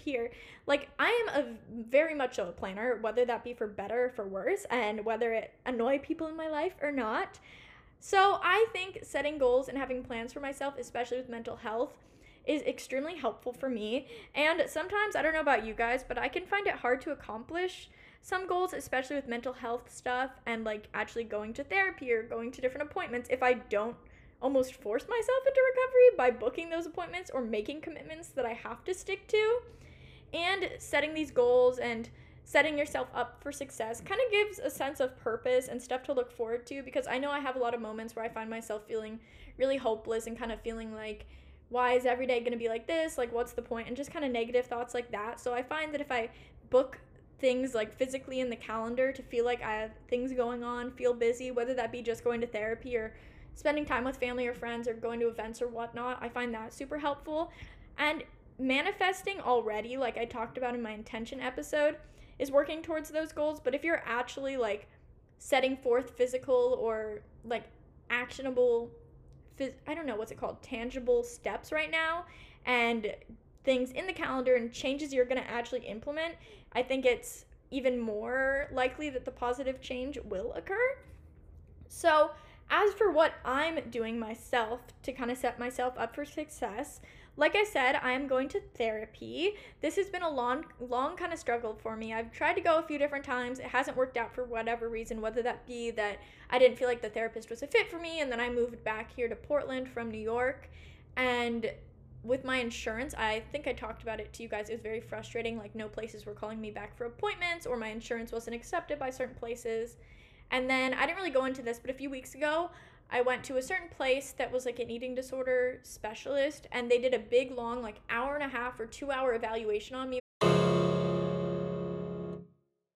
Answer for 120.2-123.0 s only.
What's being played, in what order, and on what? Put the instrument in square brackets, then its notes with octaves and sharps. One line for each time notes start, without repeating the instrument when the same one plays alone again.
[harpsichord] C#2 F#2 C#3 F3